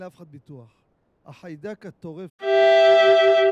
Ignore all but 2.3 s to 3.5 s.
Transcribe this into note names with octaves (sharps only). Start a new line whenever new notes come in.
G4 E5